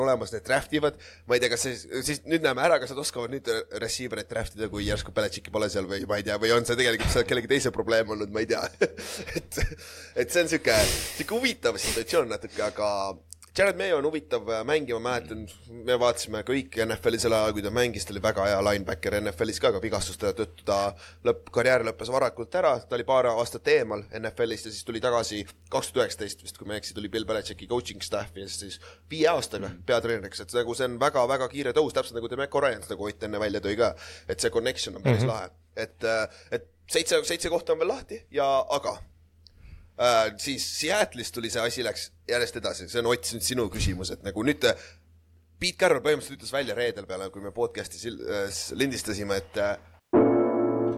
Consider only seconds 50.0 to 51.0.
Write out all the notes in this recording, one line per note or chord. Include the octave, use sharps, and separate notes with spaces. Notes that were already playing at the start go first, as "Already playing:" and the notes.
A#2 B3 C#4 D4 E4 A4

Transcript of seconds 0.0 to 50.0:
olemas, need draft ivad. ma ei tea, kas see, siis nüüd näeme ära, kas nad oskavad nüüd receiver'it draft ida, kui järsku Belichicki pole seal või ma ei tea, või on see tegelikult seal kellegi teise probleem olnud, ma ei tea. et, et see on sihuke, sihuke huvitav situatsioon natuke, aga Jared Mayo on huvitav äh, mängija, ma mäletan, me vaatasime kõik NFL-i sel ajal, kui ta mängis, ta oli väga hea linebacker NFL-is ka, aga vigastuste tõttu ta lõpp, karjäär lõppes varakult ära, ta oli paar aastat eemal NFL-ist ja siis tuli tagasi kaks tuhat üheksateist vist, kui ma ei eksi, tuli Bill Belichicki coaching staff'i ja siis viie aastaga peatreeneriks, et nagu see on väga-väga kiire tõus, täpselt nagu Demeco Ryans, nagu Ott enne välja tõi ka, et see connection on päris mm -hmm. lahe, et, et seitse, seitse kohta on veel lahti ja aga äh, siis Seattle'is tuli see asi, läks järjest edasi, see on Ott nüüd sinu küsimus, et nagu nüüd äh, Pete Carroll põhimõtteliselt ütles välja reedel peale, kui me podcast'i äh, lindistasime, et äh,